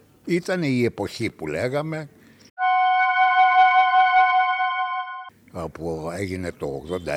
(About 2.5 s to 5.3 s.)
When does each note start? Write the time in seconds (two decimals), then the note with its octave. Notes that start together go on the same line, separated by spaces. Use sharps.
2.59 F#5 C6 F#6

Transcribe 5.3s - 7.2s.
που έγινε το